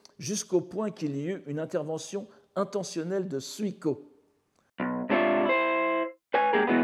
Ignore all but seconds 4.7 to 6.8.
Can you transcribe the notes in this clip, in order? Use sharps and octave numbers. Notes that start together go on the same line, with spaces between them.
B1
G#2 C3 D4 F4 C#5 E5
E4 C5
B4 C#5 G#5
G#2 A#3 G4 G#4 A#4
B2 E3 F#3 G#3 B3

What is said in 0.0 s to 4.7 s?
jusqu'au point qu'il y eut une intervention intentionnelle de Suiko.